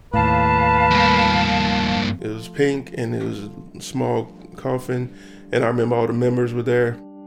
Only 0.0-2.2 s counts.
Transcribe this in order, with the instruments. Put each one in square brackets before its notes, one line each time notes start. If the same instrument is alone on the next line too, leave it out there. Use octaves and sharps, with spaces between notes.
[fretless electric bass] D#2 A2 [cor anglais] B4 [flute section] F5 A5
[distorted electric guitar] G2 A#3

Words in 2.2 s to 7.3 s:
It was pink and it was a small coffin, and I remember all the members were there.